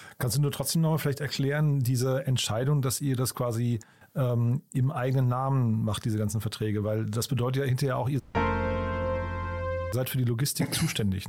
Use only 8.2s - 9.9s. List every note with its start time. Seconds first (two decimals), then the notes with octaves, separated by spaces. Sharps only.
8.35 F1 F2 E3 A3 C#4 A#4 C5